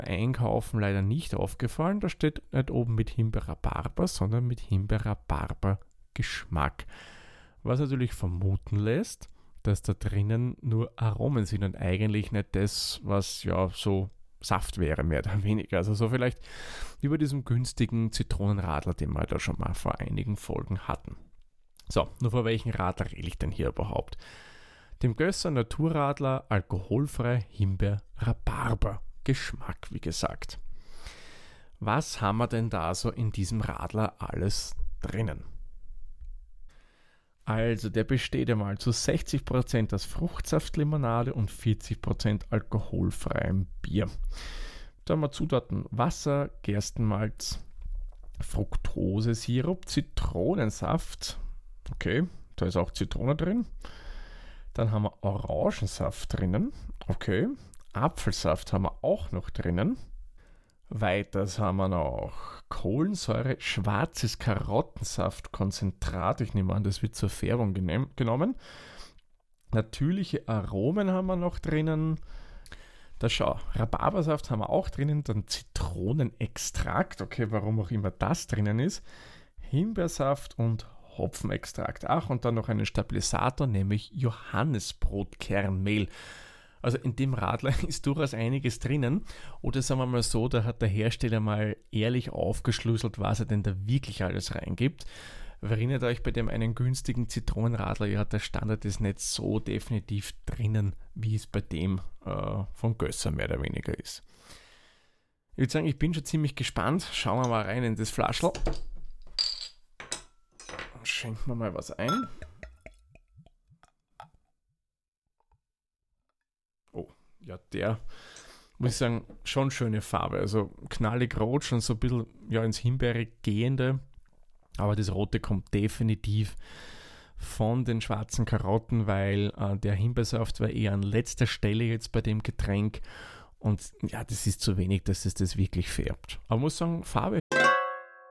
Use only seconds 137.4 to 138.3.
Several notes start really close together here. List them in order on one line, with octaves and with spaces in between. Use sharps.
C5 E5 F#5 C#5